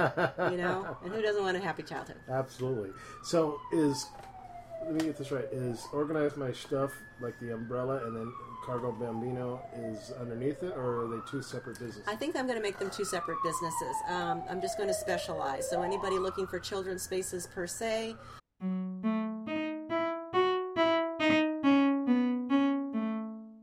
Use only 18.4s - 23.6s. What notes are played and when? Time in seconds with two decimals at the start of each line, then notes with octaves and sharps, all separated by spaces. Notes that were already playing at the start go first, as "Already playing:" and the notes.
18.61 F#3
19.04 A3
19.47 D#4
19.90 E4
20.34 F#4
20.77 E4
21.20 D#4
21.63 C#4
22.07 B3
22.50 C#4
22.94 A3